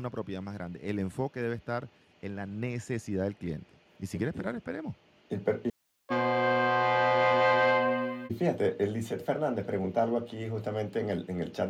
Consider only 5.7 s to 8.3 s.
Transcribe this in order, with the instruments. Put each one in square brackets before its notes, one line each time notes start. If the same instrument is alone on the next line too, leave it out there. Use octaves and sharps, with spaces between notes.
[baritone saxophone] B2 [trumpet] C5